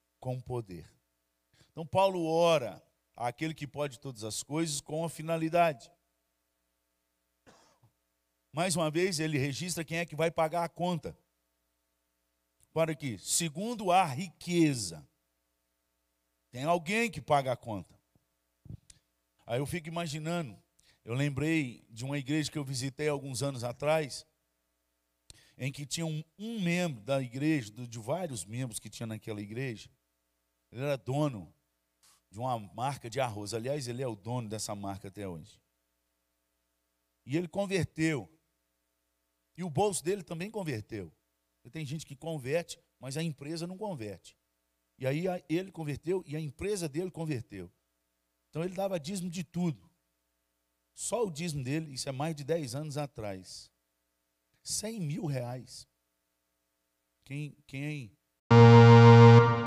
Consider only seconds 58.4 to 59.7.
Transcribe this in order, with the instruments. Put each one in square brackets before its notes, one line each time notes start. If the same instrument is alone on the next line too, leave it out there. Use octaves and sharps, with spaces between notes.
[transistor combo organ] A#2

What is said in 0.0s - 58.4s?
com poder. Então, Paulo ora àquele que pode todas as coisas com a finalidade mais uma vez, ele registra quem é que vai pagar a conta. Para que, segundo a riqueza, tem alguém que paga a conta. Aí eu fico imaginando, eu lembrei de uma igreja que eu visitei alguns anos atrás, em que tinha um, um membro da igreja, de vários membros que tinha naquela igreja, ele era dono de uma marca de arroz. Aliás, ele é o dono dessa marca até hoje. E ele converteu e o bolso dele também converteu. Tem gente que converte, mas a empresa não converte. E aí ele converteu e a empresa dele converteu. Então ele dava dízimo de tudo. Só o dízimo dele, isso é mais de 10 anos atrás. 100 mil reais. Quem, quem